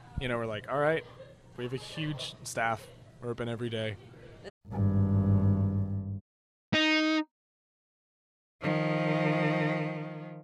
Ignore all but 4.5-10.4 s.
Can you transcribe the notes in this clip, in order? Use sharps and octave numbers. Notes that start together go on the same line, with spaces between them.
G#1 G2
D#4
D#3 F3